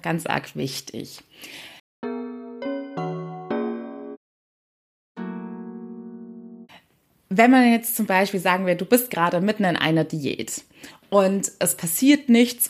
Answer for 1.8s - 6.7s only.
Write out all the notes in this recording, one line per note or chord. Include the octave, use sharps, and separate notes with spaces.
B3 G#4 A#4
C#4 C#5
E3 F#4 F#5 C#6
A#3 C#4 F4 G#4 D5
F#3 A3 A#3 E4 F#4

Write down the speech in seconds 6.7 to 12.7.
Wenn man jetzt zum Beispiel sagen wir, du bist gerade mitten in einer Diät und es passiert nichts